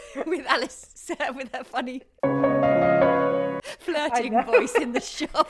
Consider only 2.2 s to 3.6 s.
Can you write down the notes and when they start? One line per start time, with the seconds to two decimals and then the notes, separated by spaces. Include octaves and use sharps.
2.23 C#3 B4 C#5
2.43 C#5 D#5
2.49 B3
2.63 D#5 F5
2.75 F3
2.81 D#5 F5
3.01 C#4 B4 C#5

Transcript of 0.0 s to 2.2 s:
with Alice with her funny